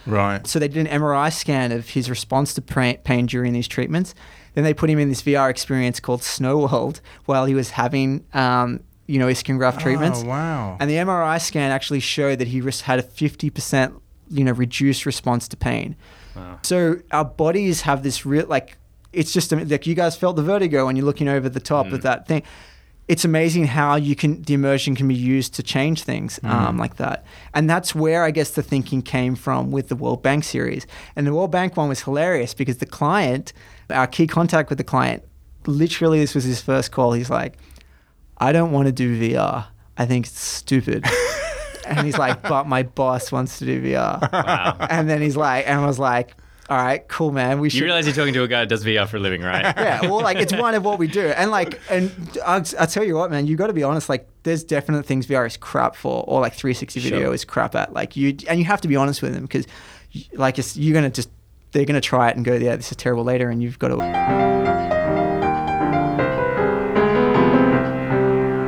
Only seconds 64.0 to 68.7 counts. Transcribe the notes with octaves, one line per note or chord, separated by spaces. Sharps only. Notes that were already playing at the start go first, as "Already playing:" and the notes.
Already playing: F2 F5
G5
C3 G3
F5
F2 F5
D#5
D#3 G3
F5
D#2 G5
G5
D3 F3
F5
C2 C5
B4
C3 G3 G#4
D2 G#3
B3
C3 F3 B3
C4
C2
C3 G3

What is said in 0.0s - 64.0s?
Right. So they did an MRI scan of his response to pain during these treatments. Then they put him in this VR experience called Snow World while he was having, um, you know, his skin graft treatments. Oh, wow. And the MRI scan actually showed that he had a 50%, you know, reduced response to pain. Wow. So our bodies have this real, like, it's just like you guys felt the vertigo when you're looking over the top Mm. of that thing. It's amazing how you can the immersion can be used to change things um, like that, and that's where I guess the thinking came from with the World Bank series. And the World Bank one was hilarious because the client, our key contact with the client, literally this was his first call. He's like, "I don't want to do VR. I think it's stupid." and he's like, "But my boss wants to do VR." Wow. And then he's like, and I was like, "All right, cool, man. We should." You realize you're talking to a guy that does VR for a living, right? yeah, well, like it's one of what we do, and like, and I'll, I'll tell you what, man, you got to be honest. Like, there's definite things VR is crap for, or like 360 video Sure. is crap at. Like you, and you have to be honest with them because, like, it's, you're gonna just they're gonna try it and go, yeah, this is terrible later, and you've got to